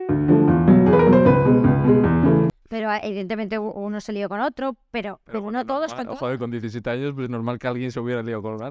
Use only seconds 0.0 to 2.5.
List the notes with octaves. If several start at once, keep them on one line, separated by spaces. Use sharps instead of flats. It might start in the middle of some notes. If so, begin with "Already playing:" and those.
Already playing: F#4
D2
D3 F3 A3
E2 F4
B2 F#3
E2 G#4
B4
A#4
B2 F#3
C5
C#2 B4
B2 G#3
C#2
B2 G#3
E2
C#3 E3 A3